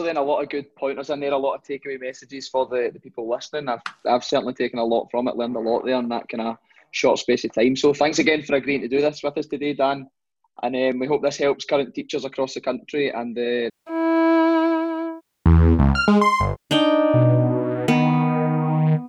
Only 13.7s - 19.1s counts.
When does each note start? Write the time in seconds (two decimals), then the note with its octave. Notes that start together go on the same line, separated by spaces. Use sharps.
13.92 E4
15.46 E2
15.79 C#2
15.95 F6
16.08 G#3
16.21 C6
16.40 G1
16.71 D4 D#4 G5
17.14 B2
17.88 D#3 B3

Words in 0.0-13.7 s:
Then a lot of good pointers in there, a lot of takeaway messages for the, the people listening. I've I've certainly taken a lot from it, learned a lot there in that kind of short space of time. So thanks again for agreeing to do this with us today, Dan. And um, we hope this helps current teachers across the country and uh,